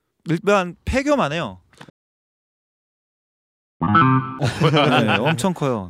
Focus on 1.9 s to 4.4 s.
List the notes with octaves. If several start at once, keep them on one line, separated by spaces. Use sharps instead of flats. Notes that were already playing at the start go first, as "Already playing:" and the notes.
E2
G#2
E3
C3